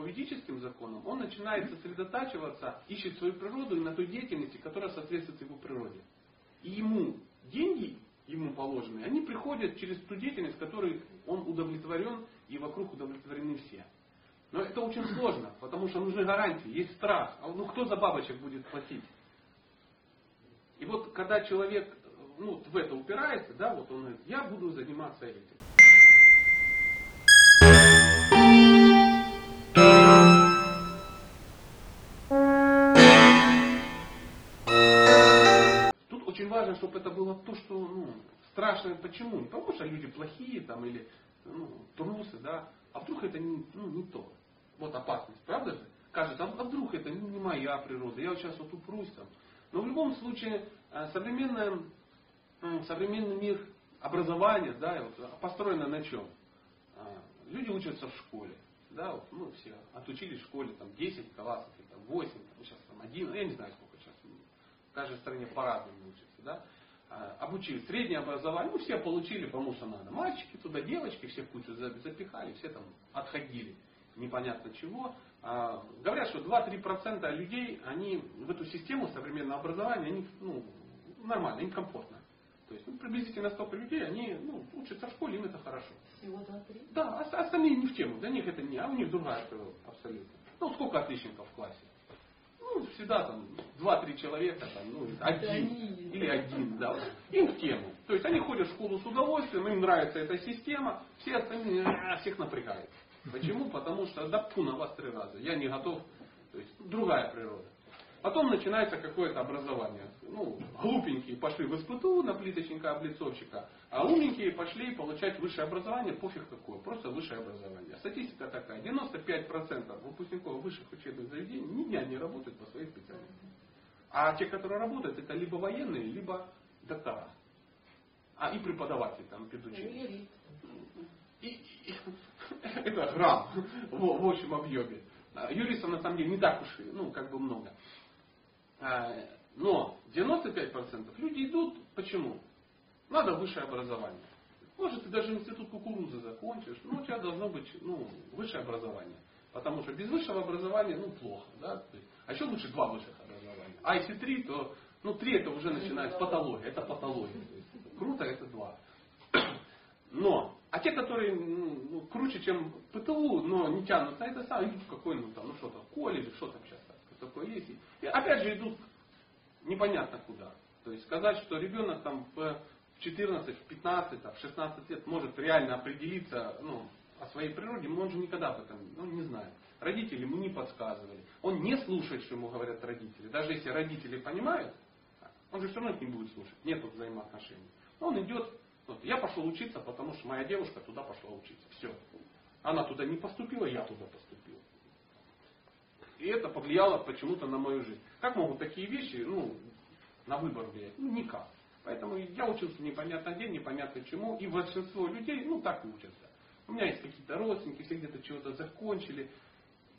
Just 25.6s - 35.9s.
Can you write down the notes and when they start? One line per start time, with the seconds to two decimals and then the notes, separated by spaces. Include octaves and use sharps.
25.79 C7
27.28 G#6
27.61 E2
27.73 A6
28.32 A#3 G4 A4 G5 A#5
29.77 C#2 F3 G3 D5 E6
32.31 C#4
32.95 A2 E3 B3 A4
34.68 A#2 E6 A#6
35.06 B3 D4
35.45 G4